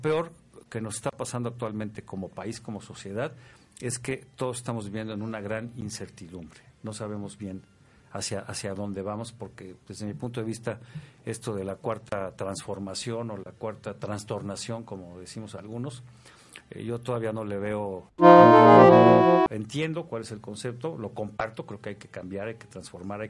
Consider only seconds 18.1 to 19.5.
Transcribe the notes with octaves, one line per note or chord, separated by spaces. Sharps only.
F3 D#4 F4
A#2
A#2 A4
G#4
F3 G4
A#2 E4 F#4
F3
F3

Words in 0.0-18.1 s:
peor que nos está pasando actualmente como país, como sociedad, es que todos estamos viviendo en una gran incertidumbre. No sabemos bien hacia, hacia dónde vamos, porque desde mi punto de vista esto de la cuarta transformación o la cuarta trastornación, como decimos algunos, eh, yo todavía no le veo,